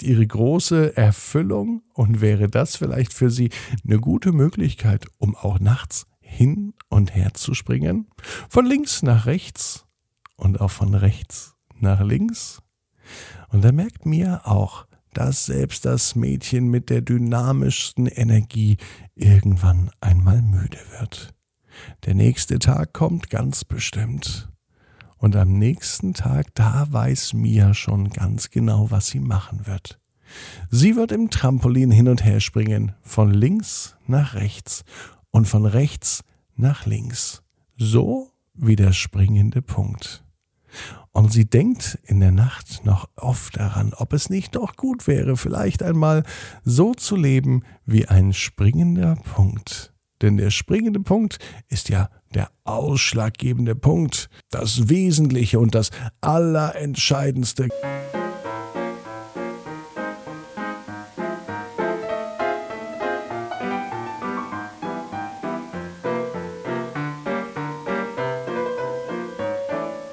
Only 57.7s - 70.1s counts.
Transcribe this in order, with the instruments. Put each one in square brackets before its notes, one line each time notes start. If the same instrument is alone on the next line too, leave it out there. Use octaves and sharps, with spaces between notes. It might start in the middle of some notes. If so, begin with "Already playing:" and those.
Already playing: [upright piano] C#5
[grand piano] C#3
[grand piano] F3 G#3 [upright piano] C5
[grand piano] A2 [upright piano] A#4
[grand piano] F3 A#3 C#4
A2
F3 A#3 C#4
[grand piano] D#3 [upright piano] A#4
[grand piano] G#3 C4 D#4 [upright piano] C5
[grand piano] D#3 [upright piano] C5
[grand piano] G#3 C4 D#4
G#2
F3 G#3 C4 E4
[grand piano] G#2 [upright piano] A#4
[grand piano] F3 G#3 C4 E4 [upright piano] A4
[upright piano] E5
[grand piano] A3 [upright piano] D#5
[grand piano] C4 F4 G#4 [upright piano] E5
[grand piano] A3 [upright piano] E5
[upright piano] E5
[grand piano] C4 F4 G#4 [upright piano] D#5
[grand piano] A#2 [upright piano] F5
[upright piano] F#5
[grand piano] G3 B3
[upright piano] G5
[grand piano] A#2 [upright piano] A5
[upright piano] A5
[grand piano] G3 B3 [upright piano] D6
[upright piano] C#6
[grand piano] G#2 [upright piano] C6
[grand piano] E3 G3 B3 E4 [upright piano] G#5
[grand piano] G#2 [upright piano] G5
[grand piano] E3 G3 B3 E4
[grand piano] F2 [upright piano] C5
[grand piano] C3 F3 A#3 [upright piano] B4
[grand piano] F2 [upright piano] A4
[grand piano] C3 F3 A#3
D3
G3 A#3 C#4
[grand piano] D3 [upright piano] A#4
[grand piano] G3 A#3 C#4 [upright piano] A#4
[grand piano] C3 [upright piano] B4
[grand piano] F3 A#3 [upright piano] C5
[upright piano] B4
C5
[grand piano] C3 [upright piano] B4
[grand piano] F3 A#3 [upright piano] C5
[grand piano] G#2 [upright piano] C#5
[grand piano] E3 A3 D4 [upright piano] D5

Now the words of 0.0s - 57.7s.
Ihre große Erfüllung und wäre das vielleicht für Sie eine gute Möglichkeit, um auch nachts hin und her zu springen? Von links nach rechts und auch von rechts nach links? Und da merkt Mia auch, dass selbst das Mädchen mit der dynamischsten Energie irgendwann einmal müde wird. Der nächste Tag kommt ganz bestimmt. Und am nächsten Tag, da weiß Mia schon ganz genau, was sie machen wird. Sie wird im Trampolin hin und her springen, von links nach rechts und von rechts nach links. So wie der springende Punkt. Und sie denkt in der Nacht noch oft daran, ob es nicht doch gut wäre, vielleicht einmal so zu leben wie ein springender Punkt. Denn der springende Punkt ist ja der ausschlaggebende Punkt, das Wesentliche und das allerentscheidendste